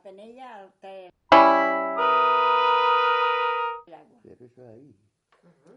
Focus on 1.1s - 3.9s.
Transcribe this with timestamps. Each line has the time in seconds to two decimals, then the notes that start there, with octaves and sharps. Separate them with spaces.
1.32 G3 C#4 E4 B5
1.98 A#4 B4 D#6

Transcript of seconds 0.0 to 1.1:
Penella a traer